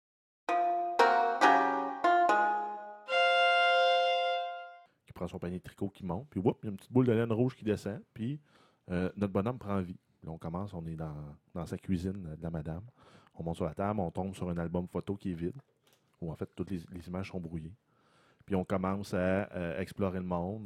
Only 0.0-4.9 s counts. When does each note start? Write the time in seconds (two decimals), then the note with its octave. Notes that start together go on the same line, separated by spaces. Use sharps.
0.49 F3
0.99 A#3 C4 F#4
1.41 C#3 F#3 C#4 G4
2.04 F4
2.29 G#3
3.07 C5 F5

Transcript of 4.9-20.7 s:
qui prend son panier de tricot qui monte, puis whoop, il y a une petite boule de laine rouge qui descend, puis euh, notre bonhomme prend vie. On commence, on est dans, sa cuisine euh, de la madame. On monte sur la table, on tombe sur un album photo qui est vide, où en fait toutes les, images sont brouillées. Puis on commence à explorer le monde.